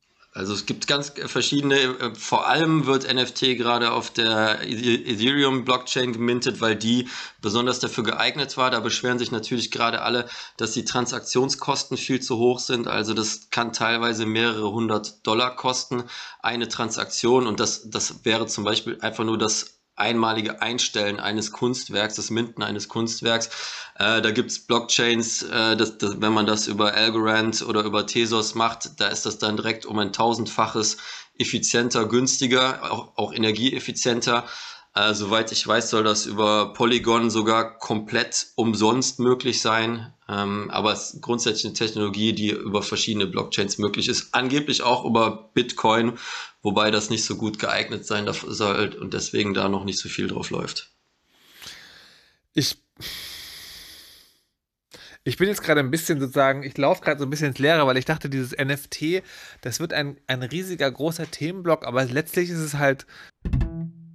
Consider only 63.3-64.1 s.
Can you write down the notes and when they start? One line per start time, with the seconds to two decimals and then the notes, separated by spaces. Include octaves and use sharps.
63.45 D3
63.53 C#3
63.61 E3